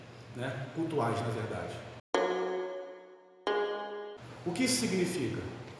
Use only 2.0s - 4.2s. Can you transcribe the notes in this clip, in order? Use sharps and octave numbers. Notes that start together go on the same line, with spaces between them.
F#3
G#3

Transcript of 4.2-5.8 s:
O que isso significa?